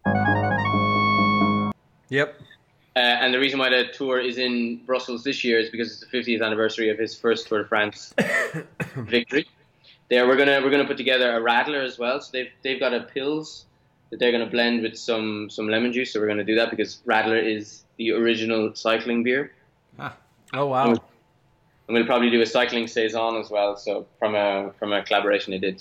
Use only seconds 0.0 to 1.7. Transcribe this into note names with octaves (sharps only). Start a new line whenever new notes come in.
G#1 G#5
F#5
G#2 G#5
A#5
F#5
G#1 G#5
A#5
C#6
G#2
G#2
G#2
G#2